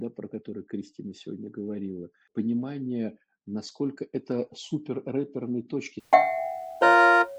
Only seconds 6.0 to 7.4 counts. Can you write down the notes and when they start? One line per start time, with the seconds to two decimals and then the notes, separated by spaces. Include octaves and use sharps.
6.13 E5 F#5 G5
6.82 F4 A#4 C#5 A#5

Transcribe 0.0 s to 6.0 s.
да, про которые Кристина сегодня говорила, понимание насколько это супер рэперные точки,